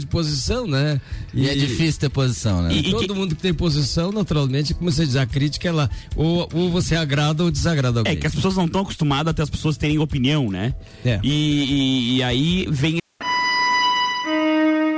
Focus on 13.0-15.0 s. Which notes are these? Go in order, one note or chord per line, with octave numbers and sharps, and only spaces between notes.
B5
D#4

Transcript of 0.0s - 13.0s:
de posição, né? E é difícil ter posição, né? E- todo que- mundo que tem posição, naturalmente, como você diz, a crítica, ela ou, ou você agrada ou desagrada alguém. É que as pessoas não estão acostumadas até as pessoas terem opinião, né? É. E, e- e aí vem